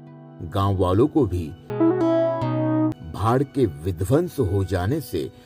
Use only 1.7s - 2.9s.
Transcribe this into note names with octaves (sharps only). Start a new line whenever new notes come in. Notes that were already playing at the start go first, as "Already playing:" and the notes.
Already playing: B2 G#3
E4
F#4
C#4 E4
B2 D#4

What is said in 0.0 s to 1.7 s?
गाँव वालों को भी